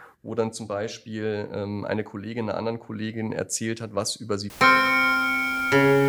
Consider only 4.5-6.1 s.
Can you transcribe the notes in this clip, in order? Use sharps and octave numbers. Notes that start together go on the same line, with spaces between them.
C4 F6 C#7 D7
C#3